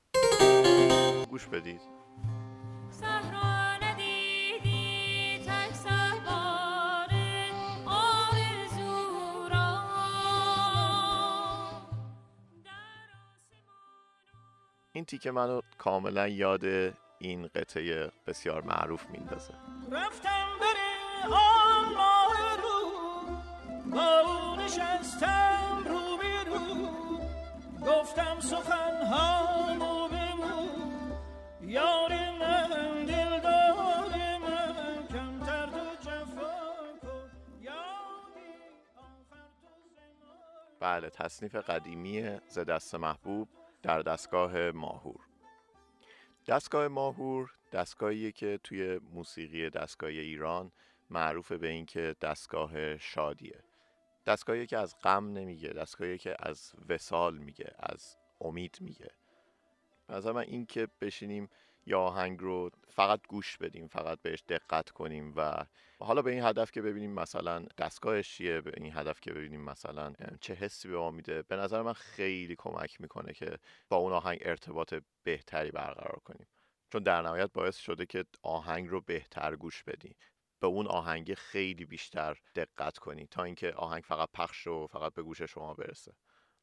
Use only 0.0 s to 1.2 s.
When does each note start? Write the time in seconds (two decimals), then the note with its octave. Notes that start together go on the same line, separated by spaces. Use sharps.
0.15 C5
0.23 A#4
0.32 G#4
0.40 C3 D#4 G4
0.64 C#4 F4
0.78 C3
0.90 C4 D#4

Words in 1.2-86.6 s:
گوش بدید. این تیکه منو کاملا یاد این قطعه بسیار معروف میندازه. رفتم بر آن ماه رو با او نشستم رو رو. گفتم سخن ها بگو یار من دلدار من کمتر تو جفا کن. بله تصنیف قدیمی ز دست محبوب در دستگاه ماهور. دستگاه ماهور دستگاهیه که توی موسیقی دستگاهی ایران معروف به اینکه دستگاه شادیه. دستگاهی که از غم نمیگه دستگاهی که از وسال میگه از امید میگه. از من این که بشینیم یا آهنگ رو فقط گوش بدیم فقط بهش دقت کنیم و حالا به این هدف که ببینیم مثلا دستگاهش چیه به این هدف که ببینیم مثلا چه حسی به ما میده. به نظر من خیلی کمک می‌کنه که با اون آهنگ ارتباط بهتری برقرار کنیم. چون در نهایت باعث شده که آهنگ رو بهتر گوش بدی. به اون آهنگ خیلی بیشتر دقت کنی تا اینکه آهنگ فقط پخش و فقط به گوش شما برسه.